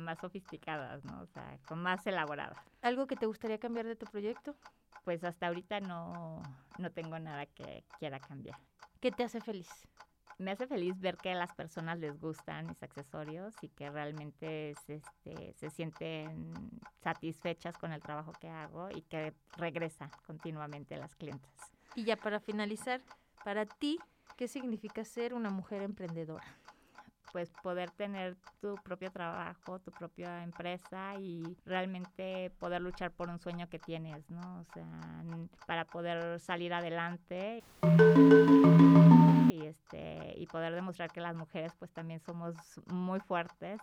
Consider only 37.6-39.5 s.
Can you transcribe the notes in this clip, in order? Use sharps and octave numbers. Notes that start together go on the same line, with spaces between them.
E3
A4
C#4
A4
C#4
E3
C#4
E3
B3
B3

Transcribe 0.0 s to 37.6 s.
más sofisticadas, ¿no? O sea, como más elaboradas. Algo que te gustaría cambiar de tu proyecto. Pues hasta ahorita no, no tengo nada que quiera cambiar. ¿Qué te hace feliz? Me hace feliz ver que a las personas les gustan mis accesorios y que realmente se, este, se sienten satisfechas con el trabajo que hago y que regresan continuamente las clientas. Y ya para finalizar, para ti, ¿qué significa ser una mujer emprendedora? Pues poder tener tu propio trabajo, tu propia empresa y realmente poder luchar por un sueño que tienes, ¿no? O sea, para poder salir adelante